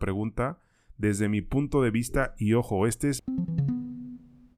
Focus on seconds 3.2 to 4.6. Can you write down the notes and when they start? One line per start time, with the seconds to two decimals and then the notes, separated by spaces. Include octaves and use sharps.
3.28 C4
3.38 F3
3.48 E3
3.58 C#3
3.68 B3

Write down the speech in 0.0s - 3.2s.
pregunta, desde mi punto de vista, y ojo, este es